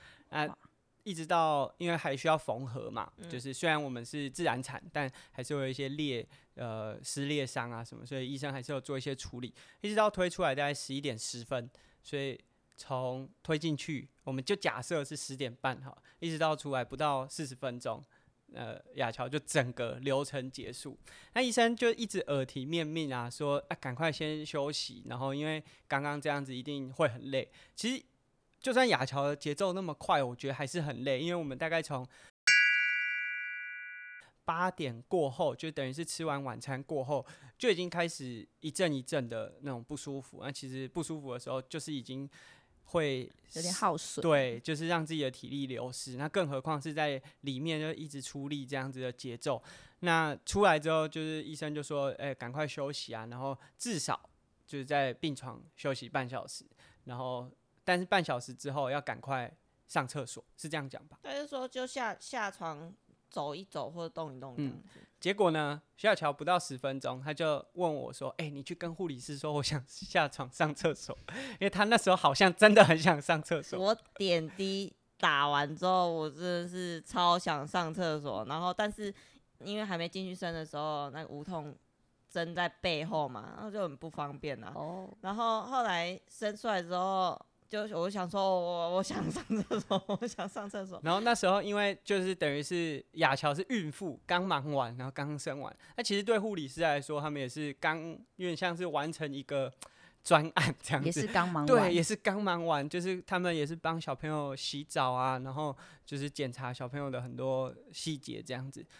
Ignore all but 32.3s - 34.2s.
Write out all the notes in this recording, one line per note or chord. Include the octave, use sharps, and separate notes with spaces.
F#6 G#6 B6 C#7 D7 F7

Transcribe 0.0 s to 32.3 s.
了。啊。一直到，因为还需要缝合嘛，嗯、就是虽然我们是自然产，但还是会有一些裂呃撕裂伤啊什么，所以医生还是要做一些处理。一直到推出来大概十一点十分，所以从推进去，我们就假设是十点半哈，一直到出来不到四十分钟，呃，亚乔就整个流程结束。那医生就一直耳提面命啊，说啊赶快先休息，然后因为刚刚这样子一定会很累。其实。就算亚乔的节奏那么快，我觉得还是很累，因为我们大概从